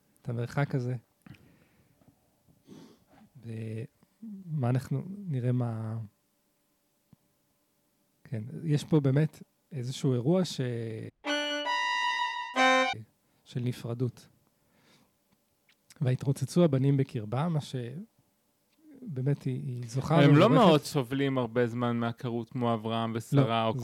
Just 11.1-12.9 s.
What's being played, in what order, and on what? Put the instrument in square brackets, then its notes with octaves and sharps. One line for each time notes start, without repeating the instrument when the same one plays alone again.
[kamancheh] D4 F#6
A#5 B5
[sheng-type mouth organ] C4 C5 [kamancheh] F#5 G5